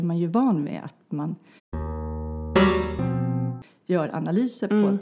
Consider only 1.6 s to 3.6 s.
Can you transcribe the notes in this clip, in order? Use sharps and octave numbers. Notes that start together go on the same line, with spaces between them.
D#2
F#3 G3
B2 F3 C4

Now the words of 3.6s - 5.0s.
gör analyser på